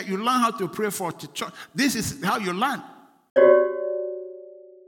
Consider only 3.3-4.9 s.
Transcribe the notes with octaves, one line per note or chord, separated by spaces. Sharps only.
F#4 G4 C#5 D5